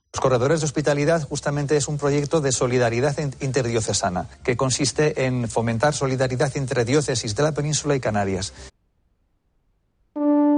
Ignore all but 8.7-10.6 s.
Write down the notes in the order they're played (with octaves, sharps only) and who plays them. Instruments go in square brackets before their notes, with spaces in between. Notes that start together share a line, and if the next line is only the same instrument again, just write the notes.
[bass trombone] D4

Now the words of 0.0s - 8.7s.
Los corredores de hospitalidad justamente es un proyecto de solidaridad interdiocesana que consiste en fomentar solidaridad entre diócesis de la península y Canarias,